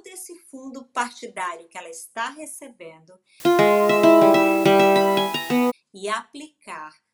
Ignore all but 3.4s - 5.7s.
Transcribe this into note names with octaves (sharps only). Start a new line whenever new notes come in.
F4
G#3
E5
E4
G3
E5
G3
E5
B5
G#5
A#5
B3